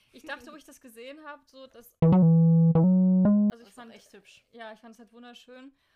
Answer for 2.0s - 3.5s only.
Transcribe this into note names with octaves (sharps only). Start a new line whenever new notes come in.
E3
F#3
E3
E3
F#3
G#3